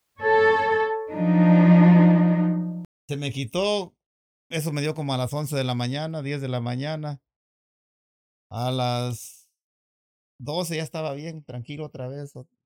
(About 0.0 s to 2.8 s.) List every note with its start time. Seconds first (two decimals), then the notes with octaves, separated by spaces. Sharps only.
0.20 A4 C#5
1.13 F3 F#3 D4 D#4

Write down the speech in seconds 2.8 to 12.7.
Se me quitó, eso me dio como a las 11 de la mañana, 10 de la mañana. A las 12 ya estaba bien, tranquilo otra vez,